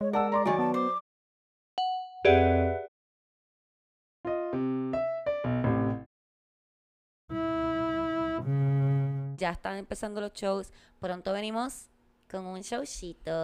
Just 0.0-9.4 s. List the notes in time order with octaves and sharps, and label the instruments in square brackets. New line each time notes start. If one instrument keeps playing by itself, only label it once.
[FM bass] G#3 [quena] C#5
[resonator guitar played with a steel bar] A#4 [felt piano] D5 A5 E6 [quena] F#5
[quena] D5 [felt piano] A#5 C6 D6
[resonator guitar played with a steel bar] D#3 D5 [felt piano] F#3 [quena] G#5
[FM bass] B3 [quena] A5
[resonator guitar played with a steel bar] C5 [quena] D6
[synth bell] F#5
[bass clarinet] F2 [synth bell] G4 G#4 D5 [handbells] B4 E5 F#5
[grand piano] F4 D#5
C3
E5
D5
B1
A1 C3
[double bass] E4
C#3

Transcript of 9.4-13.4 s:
ya están empezando los shows. Pronto venimos con un showcito.